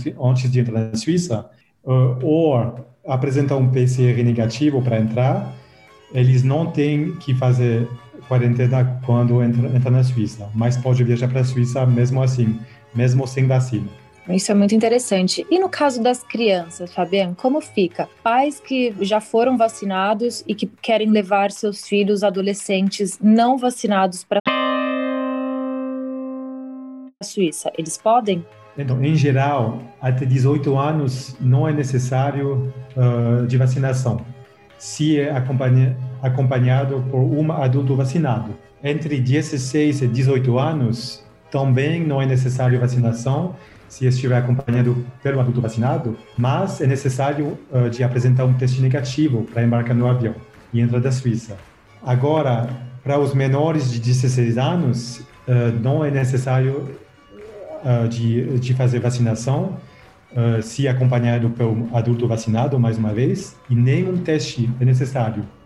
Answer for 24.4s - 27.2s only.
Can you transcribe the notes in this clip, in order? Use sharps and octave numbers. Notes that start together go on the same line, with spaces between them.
C4 C5 D5 D#5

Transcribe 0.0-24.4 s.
antes de entrar na Suíça, uh, ou apresentar um PCR negativo para entrar, eles não têm que fazer quarentena quando entra, entra na Suíça, mas pode viajar para a Suíça mesmo assim, mesmo sem vacina. Isso é muito interessante. E no caso das crianças, Fabiano, como fica? Pais que já foram vacinados e que querem levar seus filhos adolescentes não vacinados para